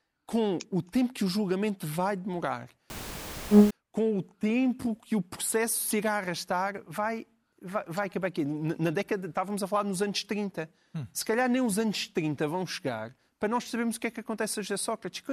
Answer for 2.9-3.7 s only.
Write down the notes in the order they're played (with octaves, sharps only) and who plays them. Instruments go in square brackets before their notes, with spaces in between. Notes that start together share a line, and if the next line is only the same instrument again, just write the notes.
[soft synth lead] G#3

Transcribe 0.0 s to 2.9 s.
com o tempo que o julgamento vai demorar,